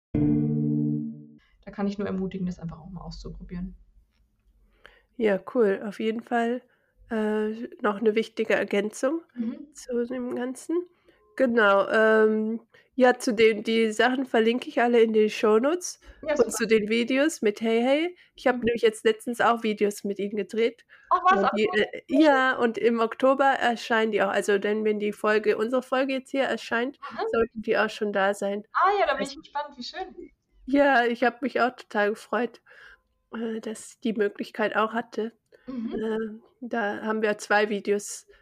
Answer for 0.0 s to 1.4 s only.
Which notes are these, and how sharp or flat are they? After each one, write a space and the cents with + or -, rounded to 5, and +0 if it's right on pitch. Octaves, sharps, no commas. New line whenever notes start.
D3 +0 A#3 -45 D4 +10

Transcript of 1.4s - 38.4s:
da kann ich nur ermutigen, das einfach auch mal auszuprobieren. Ja, cool. Auf jeden Fall äh, noch eine wichtige Ergänzung mhm. zu dem Ganzen. Genau. Ähm, ja, zu den die Sachen verlinke ich alle in den Shownotes ja, und zu den Videos mit Hey Hey. Ich habe mhm. nämlich jetzt letztens auch Videos mit ihnen gedreht. Ach was? Die, äh, ja, und im Oktober erscheinen die auch. Also denn wenn die Folge, unsere Folge jetzt hier erscheint, mhm. sollten die auch schon da sein. Ah ja, da bin ich gespannt, wie schön. Ja, ich habe mich auch total gefreut, äh, dass ich die Möglichkeit auch hatte. Mhm. Äh, da haben wir zwei Videos